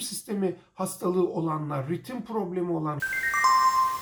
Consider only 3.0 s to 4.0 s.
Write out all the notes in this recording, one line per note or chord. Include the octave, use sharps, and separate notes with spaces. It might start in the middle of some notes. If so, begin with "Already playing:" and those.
G6
C7
A#6
D6
C6